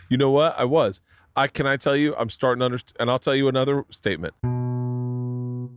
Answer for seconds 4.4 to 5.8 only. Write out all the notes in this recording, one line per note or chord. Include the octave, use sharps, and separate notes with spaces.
B2